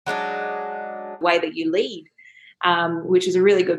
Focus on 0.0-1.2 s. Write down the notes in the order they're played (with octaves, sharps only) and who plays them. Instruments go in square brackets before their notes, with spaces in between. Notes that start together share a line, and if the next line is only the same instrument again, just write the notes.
[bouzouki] F#3 G#3 D4 D#4